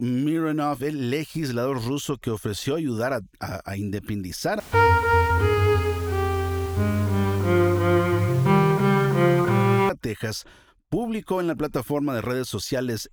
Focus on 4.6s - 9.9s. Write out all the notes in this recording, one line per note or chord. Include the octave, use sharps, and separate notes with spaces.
G2 A#4
F2
A#4
F2
F2
G2 G#4
G2
F2
G4
G2 G#3
G3
F3
F3
G#2
C3
D#3 G3
C#3 G3
F3
A#2 G3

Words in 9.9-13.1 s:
a Texas, publicó en la plataforma de redes sociales